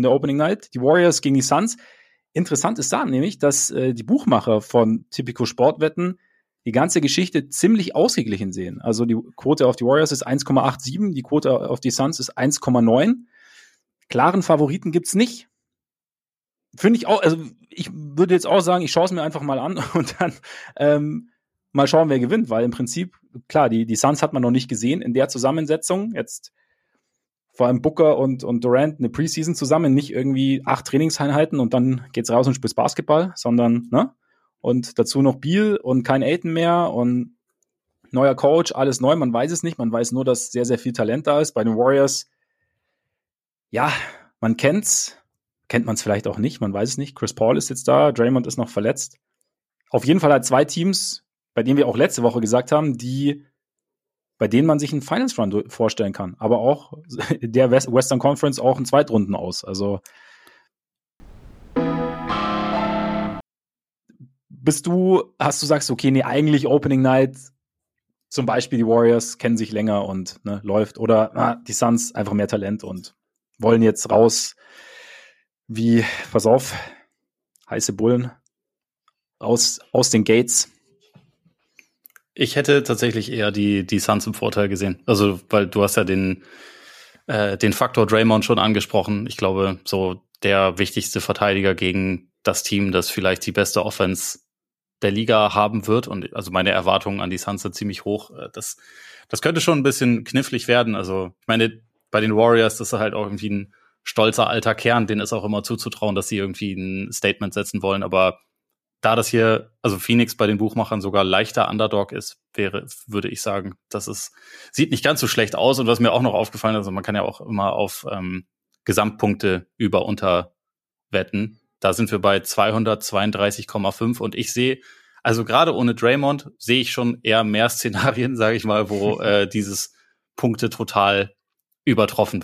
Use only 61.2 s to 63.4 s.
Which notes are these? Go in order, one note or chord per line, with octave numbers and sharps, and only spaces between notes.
E3 B3
G#2 F3 C6 D6 E6
E5 F5 A5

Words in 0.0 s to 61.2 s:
der Opening Night, die Warriors gegen die Suns. Interessant ist da nämlich, dass äh, die Buchmacher von Typico Sportwetten die ganze Geschichte ziemlich ausgeglichen sehen. Also die Quote auf die Warriors ist 1,87, die Quote auf die Suns ist 1,9. Klaren Favoriten gibt's nicht. Finde ich auch, also ich würde jetzt auch sagen, ich schaue es mir einfach mal an und dann ähm, mal schauen, wer gewinnt, weil im Prinzip, klar, die, die Suns hat man noch nicht gesehen in der Zusammensetzung. Jetzt vor allem Booker und, und Durant eine Preseason zusammen, nicht irgendwie acht Trainingseinheiten und dann geht's raus und spielst Basketball, sondern, ne? Und dazu noch Beal und kein Aiton mehr und neuer Coach, alles neu, man weiß es nicht, man weiß nur, dass sehr, sehr viel Talent da ist. Bei den Warriors, ja, man kennt's, kennt man es vielleicht auch nicht, man weiß es nicht. Chris Paul ist jetzt da, Draymond ist noch verletzt. Auf jeden Fall hat zwei Teams, bei denen wir auch letzte Woche gesagt haben, die bei denen man sich einen Finals Run vorstellen kann, aber auch der Western Conference auch einen Zweitrunden aus. Also